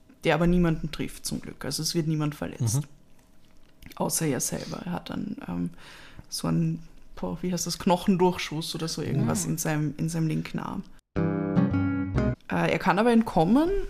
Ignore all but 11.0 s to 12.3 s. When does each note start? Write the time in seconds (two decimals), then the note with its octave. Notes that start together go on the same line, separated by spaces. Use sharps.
11.16 G2 E3
11.56 C3 F3 G3 C#4
11.71 G2 C#4
12.14 C2 B2 D#3 G#3